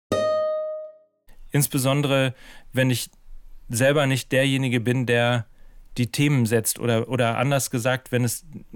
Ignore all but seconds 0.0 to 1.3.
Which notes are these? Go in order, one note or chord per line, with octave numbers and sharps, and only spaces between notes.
D#5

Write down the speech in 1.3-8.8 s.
insbesondere, wenn ich selber nicht derjenige bin, der die Themen setzt oder, oder anders gesagt, wenn es